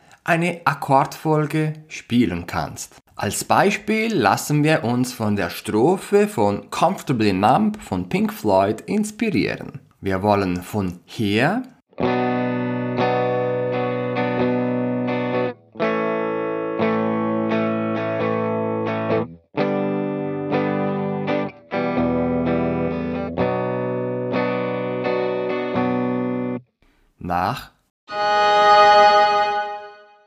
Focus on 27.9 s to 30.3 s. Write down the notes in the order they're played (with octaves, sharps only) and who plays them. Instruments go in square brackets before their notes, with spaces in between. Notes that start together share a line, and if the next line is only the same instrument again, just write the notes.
[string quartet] G#4 D#5 C6 D#6 F#6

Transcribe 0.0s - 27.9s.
eine Akkordfolge spielen kannst. Als Beispiel lassen wir uns von der Strophe von Comfortably Numb von Pink Floyd inspirieren. Wir wollen von hier nach